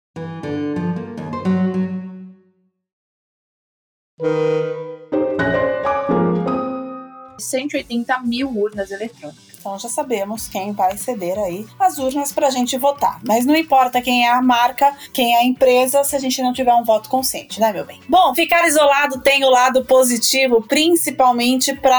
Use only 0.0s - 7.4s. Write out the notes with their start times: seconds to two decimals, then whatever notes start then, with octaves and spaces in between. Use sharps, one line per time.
0.16 E3
0.43 D3
0.76 F3
0.96 A#3
1.17 D#2
1.33 C5
1.45 F#3
1.74 F#3
4.21 D#3 B4
5.12 D#4 G4 C5
5.38 A#1 C#4 F#6 A#6
5.54 C5 D5 C6
5.83 C#5 G#5 D6
6.09 F3 G#3 A#3
6.46 C4 D#6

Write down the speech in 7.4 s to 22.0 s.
180 mil urnas eletrônicas. Então já sabemos quem vai ceder aí as urnas para a gente votar. Mas não importa quem é a marca, quem é a empresa, se a gente não tiver um voto consciente, né, meu bem? Bom, ficar isolado tem o lado positivo, principalmente para